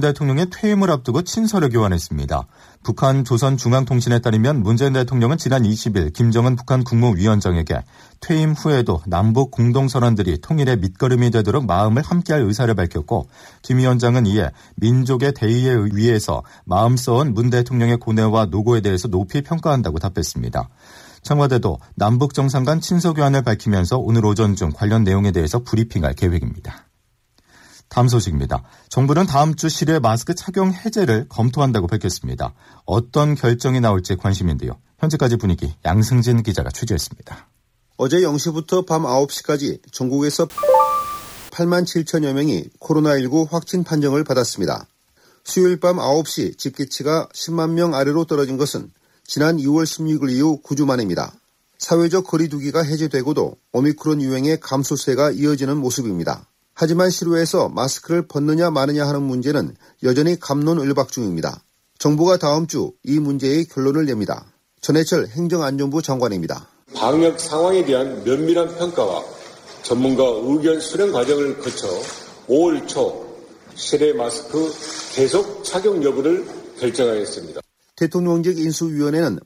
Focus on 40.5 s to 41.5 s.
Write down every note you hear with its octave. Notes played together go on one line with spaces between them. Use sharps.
D6
D5
C5
A5
D6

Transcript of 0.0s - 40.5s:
대통령의 퇴임을 앞두고 친서를 교환했습니다. 북한 조선중앙통신에 따르면 문재인 대통령은 지난 20일 김정은 북한 국무위원장에게 퇴임 후에도 남북 공동선언들이 통일의 밑거름이 되도록 마음을 함께할 의사를 밝혔고 김 위원장은 이에 민족의 대의에 의해서 마음 써온 문 대통령의 고뇌와 노고에 대해서 높이 평가한다고 답했습니다. 청와대도 남북 정상 간 친서 교환을 밝히면서 오늘 오전 중 관련 내용에 대해서 브리핑할 계획입니다. 다음 소식입니다. 정부는 다음 주 실외 마스크 착용 해제를 검토한다고 밝혔습니다. 어떤 결정이 나올지 관심인데요. 현재까지 분위기 양승진 기자가 취재했습니다. 어제 0시부터 밤 9시까지 전국에서